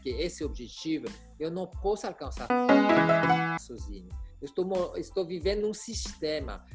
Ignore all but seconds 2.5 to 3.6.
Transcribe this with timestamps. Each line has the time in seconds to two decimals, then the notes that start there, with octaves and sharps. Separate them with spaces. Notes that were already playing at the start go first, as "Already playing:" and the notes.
Already playing: B3
2.69 G#3 C#4
2.89 E4
2.96 E3
3.09 E5
3.23 E3
3.29 F#5